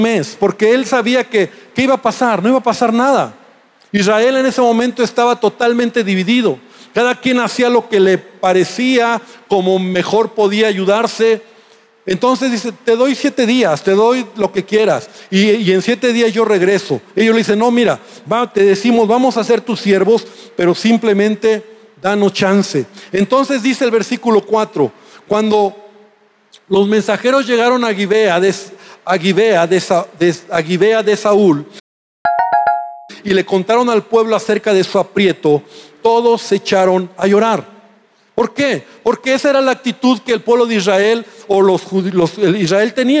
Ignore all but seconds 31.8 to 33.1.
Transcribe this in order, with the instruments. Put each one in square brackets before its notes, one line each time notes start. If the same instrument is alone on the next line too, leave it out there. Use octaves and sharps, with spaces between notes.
[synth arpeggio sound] F5 G#5
F#5 A#5
F5 G#5
F5 G#5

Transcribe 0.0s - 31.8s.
mes, porque él sabía que, que iba a pasar, no iba a pasar nada. Israel en ese momento estaba totalmente dividido. Cada quien hacía lo que le parecía, como mejor podía ayudarse. Entonces dice, te doy siete días, te doy lo que quieras. Y, en siete días yo regreso. Ellos le dicen, no, mira, te decimos, vamos a ser tus siervos, pero simplemente danos chance. Entonces dice el versículo 4, cuando los mensajeros llegaron a Gibea de, a Gibea a de Saúl